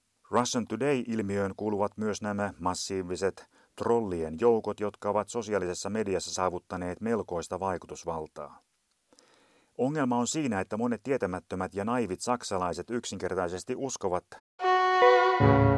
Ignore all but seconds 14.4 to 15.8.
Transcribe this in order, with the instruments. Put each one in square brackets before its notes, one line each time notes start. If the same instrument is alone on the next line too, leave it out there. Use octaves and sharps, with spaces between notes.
[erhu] F#4
[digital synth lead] B4
[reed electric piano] D#2 A2 [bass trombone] C#3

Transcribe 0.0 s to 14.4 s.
Russian Today-ilmiöön kuuluvat myös nämä massiiviset trollien joukot, jotka ovat sosiaalisessa mediassa saavuttaneet melkoista vaikutusvaltaa. Ongelma on siinä, että monet tietämättömät ja naivit saksalaiset yksinkertaisesti uskovat